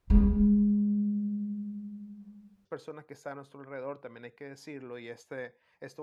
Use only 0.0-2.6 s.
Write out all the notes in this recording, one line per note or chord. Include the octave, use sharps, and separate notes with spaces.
G3 G#3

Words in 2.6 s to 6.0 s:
personas que están a nuestro alrededor, también hay que decirlo, y este, esto